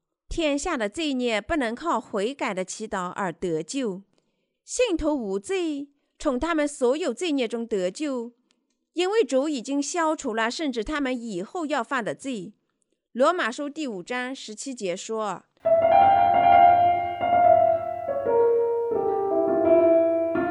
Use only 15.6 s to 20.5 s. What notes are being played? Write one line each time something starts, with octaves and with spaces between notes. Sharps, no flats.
E5
F5
G5
F5
G5
F5
G5
F5
F5
F5
E5
C#5
A#4
A4
G4
E4
F4
E4
F4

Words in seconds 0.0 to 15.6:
天下的罪孽不能靠悔改的祈祷而得救，信徒无罪，从他们所有罪孽中得救。因为主已经消除了，甚至他们以后要犯的罪。罗马书第五章十七节说